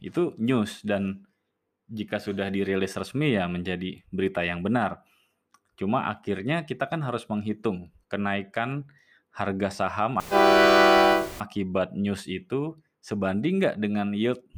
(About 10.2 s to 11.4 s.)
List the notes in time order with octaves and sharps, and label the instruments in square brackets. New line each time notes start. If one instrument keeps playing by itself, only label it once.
[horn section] G3 E4 F#4 G4 B4